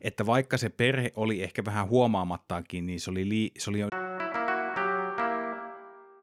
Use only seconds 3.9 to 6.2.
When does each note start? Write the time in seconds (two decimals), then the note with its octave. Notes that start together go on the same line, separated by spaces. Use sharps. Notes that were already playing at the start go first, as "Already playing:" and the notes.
3.92 F#3 F#4
4.20 E4
4.34 A#3 E4
4.48 F#4
4.76 F#3 G4
5.18 A#3 E4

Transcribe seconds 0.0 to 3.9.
Että vaikka se perhe oli ehkä vähän huomaamattaakin, niin se oli, li, se oli jo